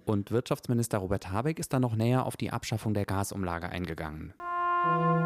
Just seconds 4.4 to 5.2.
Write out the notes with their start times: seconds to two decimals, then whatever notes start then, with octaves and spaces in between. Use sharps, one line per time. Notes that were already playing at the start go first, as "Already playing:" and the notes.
Already playing: F4
4.85 E3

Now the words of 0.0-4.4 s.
Und Wirtschaftsminister Robert Habeck ist dann noch näher auf die Abschaffung der Gasumlage eingegangen.